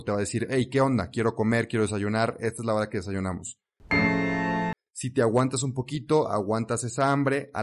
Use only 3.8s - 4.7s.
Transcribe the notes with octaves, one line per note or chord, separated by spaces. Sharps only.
A2 F3 G#3 A3 C#4 A5 A#5 C7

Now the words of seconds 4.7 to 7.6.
Si te aguantas un poquito, aguantas esa hambre, a